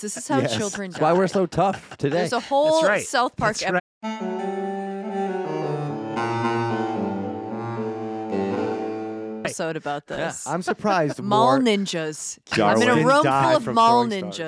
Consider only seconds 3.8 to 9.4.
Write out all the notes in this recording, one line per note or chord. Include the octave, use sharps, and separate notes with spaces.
A3
F#3
G3
A3
G3
F#3
D#3
D3
A2
A#2
A#2
A2
G2
A2
A#2
A2
G2
A#2
A2